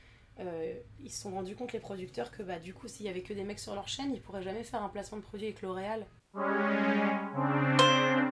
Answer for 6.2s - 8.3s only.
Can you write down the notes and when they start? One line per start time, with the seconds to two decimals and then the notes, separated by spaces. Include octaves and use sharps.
6.33 G3 G#3 C#4
7.33 C#3 C4 D4
7.79 C5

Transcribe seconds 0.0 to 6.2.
Ils se sont rendus compte, les producteurs, que bah, du coup, s'il y avait que des mecs sur leur chaîne, ils pourraient jamais faire un placement de produit avec L'Oréal.